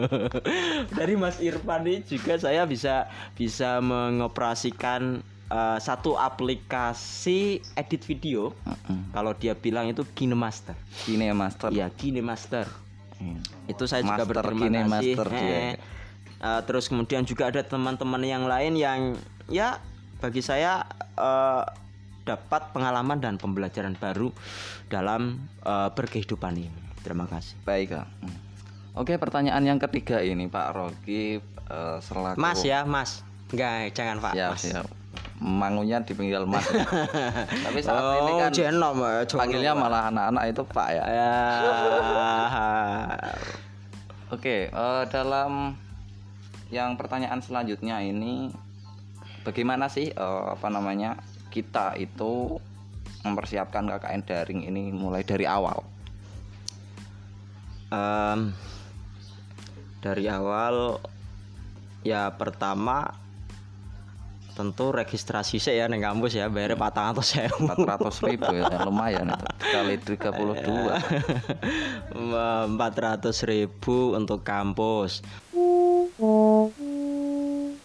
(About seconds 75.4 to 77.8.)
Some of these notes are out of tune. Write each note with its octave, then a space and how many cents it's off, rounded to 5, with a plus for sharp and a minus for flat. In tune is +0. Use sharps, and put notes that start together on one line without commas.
F4 +20
A3 -30
C#4 +45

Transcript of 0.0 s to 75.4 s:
dari Mas Irfan ini juga saya bisa bisa mengoperasikan eh, satu aplikasi edit video. Mm-mm. Kalau dia bilang itu KineMaster. Kine Master. Iya, KineMaster. Hmm. Itu saya juga Master berterima Kine kasih. Master dia. Eh, eh, terus kemudian juga ada teman-teman yang lain yang ya bagi saya uh, dapat pengalaman dan pembelajaran baru dalam uh, berkehidupan ini. Terima kasih. Baik, Kak. Hmm. Oke, pertanyaan yang ketiga ini Pak Rogi uh, selaku Mas ya, Mas. Enggak, jangan Pak. Siap, mas. siap. Mangunya dipanggil Mas. Tapi saat oh, ini kan jenom, eh, panggilnya malah anak-anak itu Pak ya. Ya. Oke, eh, dalam yang pertanyaan selanjutnya ini bagaimana sih eh, apa namanya kita itu mempersiapkan KKN daring ini mulai dari awal? Em, dari awal ya pertama tentu registrasi saya neng kampus ya bayar patang atau saya 400 ribu ya lumayan kali 32 empat ratus ribu untuk kampus.